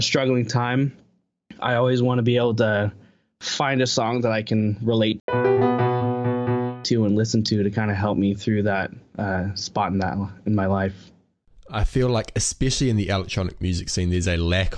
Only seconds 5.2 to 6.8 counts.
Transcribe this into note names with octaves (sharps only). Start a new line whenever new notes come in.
B2 B4
G4
B2 B3
B2 B3
B2
B2
B2